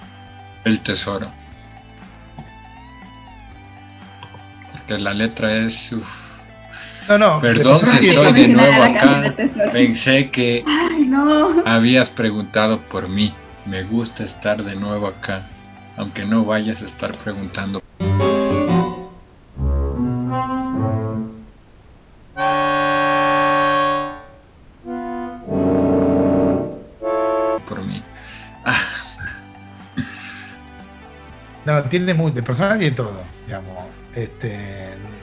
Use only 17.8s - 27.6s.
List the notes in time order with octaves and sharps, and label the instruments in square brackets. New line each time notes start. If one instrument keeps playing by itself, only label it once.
[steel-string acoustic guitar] G2 G3
G#3 C4 G4 G#4 C#5
D4 C#5
F3 B3 F#4 C5
[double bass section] C#2
B2
C4
A2
[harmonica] D3 C#5 G5
[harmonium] B3 F4
F#2 B2 D3 D#3 G3 A3
E4 F4 A4 C#5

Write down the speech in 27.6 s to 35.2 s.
por mí. Ah. No, tiene muy, de personal y de todo, digamos. Este,